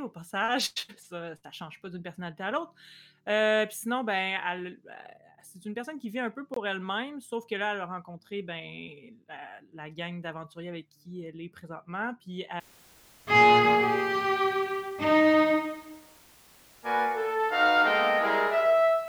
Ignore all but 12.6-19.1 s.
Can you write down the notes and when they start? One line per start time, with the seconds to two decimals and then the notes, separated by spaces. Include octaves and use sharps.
13.29 A#2 G#4
13.81 G4
15.00 D#4
16.85 A#3 F#4 A#4 B4 D5 G#5
17.15 A4
17.50 D#4 F#4 B4 F5
17.83 G#3 A#3 B3 A4 D#5 G5
18.19 G3 G#3 E4 G#4 A#4
18.52 E5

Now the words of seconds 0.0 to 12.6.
au passage. Ça, ça change pas d'une personnalité à l'autre. Euh, Puis sinon, ben, c'est une personne qui vit un peu pour elle-même, sauf que là, elle a rencontré ben, la, la gang d'aventuriers avec qui elle est présentement, puis